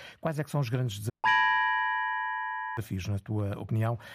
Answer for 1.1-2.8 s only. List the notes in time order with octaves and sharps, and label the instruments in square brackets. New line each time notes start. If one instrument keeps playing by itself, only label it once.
[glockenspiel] A5 B5 G#6 A#6 D7 F#7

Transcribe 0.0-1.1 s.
Quais é que são os grandes desafios?